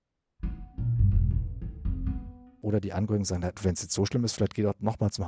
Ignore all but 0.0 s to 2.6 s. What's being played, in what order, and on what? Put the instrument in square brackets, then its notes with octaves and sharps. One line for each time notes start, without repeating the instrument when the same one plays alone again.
[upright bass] B3
A#2
G2
E1
A1
D2
F1
B3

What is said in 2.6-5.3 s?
Oder die Angehörigen sagen, wenn es jetzt so schlimm ist, vielleicht geht doch nochmal zum